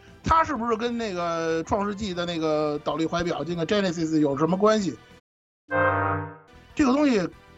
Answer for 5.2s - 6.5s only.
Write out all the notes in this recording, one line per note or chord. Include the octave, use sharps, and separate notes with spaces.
G2 D#3 C5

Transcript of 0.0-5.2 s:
他是不是跟那个《创世纪》的那个倒立怀表这个 Genesis 有什么关系？